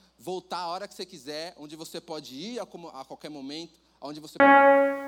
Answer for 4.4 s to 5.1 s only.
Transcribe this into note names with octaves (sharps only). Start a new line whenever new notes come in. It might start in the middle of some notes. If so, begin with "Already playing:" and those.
Already playing: C#4